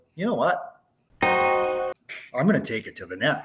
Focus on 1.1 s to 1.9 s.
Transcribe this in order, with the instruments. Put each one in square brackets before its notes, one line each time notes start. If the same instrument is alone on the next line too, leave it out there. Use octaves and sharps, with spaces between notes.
[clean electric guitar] D#4 [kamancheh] F#4 [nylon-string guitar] C5 [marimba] G5